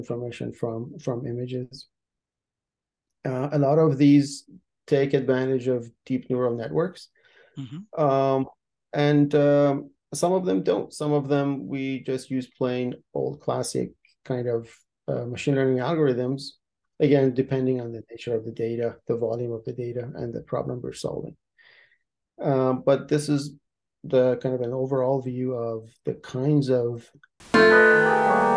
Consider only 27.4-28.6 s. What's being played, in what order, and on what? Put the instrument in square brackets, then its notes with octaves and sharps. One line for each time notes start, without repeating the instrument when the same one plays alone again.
[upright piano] A3 [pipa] F4
[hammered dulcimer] A4 B4 D#5
D#3
G4 G#4
G3 A#3 C#5